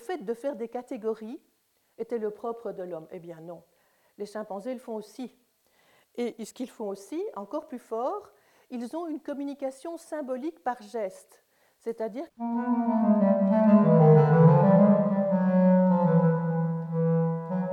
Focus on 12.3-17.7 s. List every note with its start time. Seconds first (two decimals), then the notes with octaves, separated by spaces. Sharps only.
12.39 A#3
12.55 B3
12.71 A#3
12.87 A3
13.02 G#3
13.19 G3
13.50 A3
13.67 G#3
13.83 E3
13.98 D#3
14.14 D3
14.30 E3
14.46 F3
14.62 G3
14.78 G#3
15.10 G3
15.26 F#3
15.90 F3
16.05 E3
16.22 E3
16.38 E3
16.85 E3
17.50 F#3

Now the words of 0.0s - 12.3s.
fait de faire des catégories était le propre de l'homme. Eh bien non, les chimpanzés le font aussi. Et ce qu'ils font aussi, encore plus fort, ils ont une communication symbolique par geste. C'est-à-dire